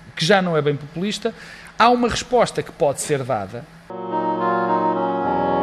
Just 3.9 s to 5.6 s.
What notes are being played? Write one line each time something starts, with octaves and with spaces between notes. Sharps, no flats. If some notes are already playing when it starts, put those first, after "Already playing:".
Already playing: A#2 F#3
D#4
F4
D#4
C#4
E2 B2 F#3